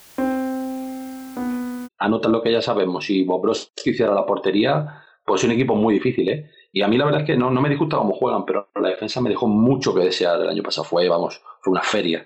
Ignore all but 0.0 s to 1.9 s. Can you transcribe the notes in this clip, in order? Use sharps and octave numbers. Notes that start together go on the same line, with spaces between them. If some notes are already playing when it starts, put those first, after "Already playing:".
C4
B3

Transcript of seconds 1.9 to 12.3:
anotan lo que ya sabemos y Bobrovsky hiciera la portería, pues es un equipo muy difícil, ¿eh? Y a mí la verdad es que no, no me disgusta cómo juegan, pero la defensa me dejó mucho que desear el año pasado. Fue, vamos, fue una feria.